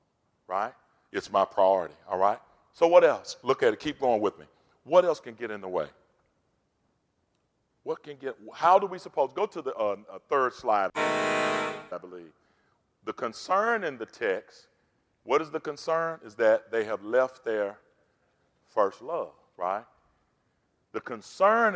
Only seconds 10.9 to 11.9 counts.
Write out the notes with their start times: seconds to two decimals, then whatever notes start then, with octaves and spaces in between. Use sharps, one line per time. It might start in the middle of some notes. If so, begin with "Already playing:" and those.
10.96 G#2 B2 D#3 G#3 A3